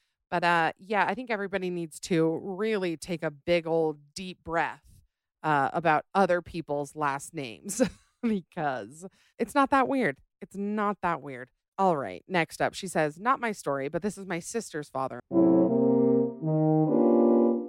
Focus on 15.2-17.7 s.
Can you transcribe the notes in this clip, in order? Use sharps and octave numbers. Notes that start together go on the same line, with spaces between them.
F#2 A2 C3 F#3 E4
C3 A#3
D#3
A#3 C#4 D4 F4 G4 B4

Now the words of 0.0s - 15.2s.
But uh yeah, I think everybody needs to really take a big old deep breath uh about other people's last names because it's not that weird. It's not that weird. All right, next up, she says, Not my story, but this is my sister's father